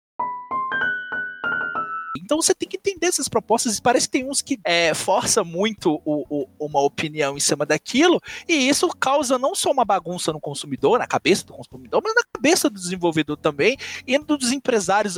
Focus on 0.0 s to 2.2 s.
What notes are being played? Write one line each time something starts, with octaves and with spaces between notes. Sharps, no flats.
B5
C6
G6
F#6
F#6
F6
F#6
F6
E6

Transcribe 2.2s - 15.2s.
Então você tem que entender essas propostas, e parece que tem uns que é, força muito o, o, uma opinião em cima daquilo, e isso causa não só uma bagunça no consumidor, na cabeça do consumidor, mas na cabeça do desenvolvedor também, e dos empresários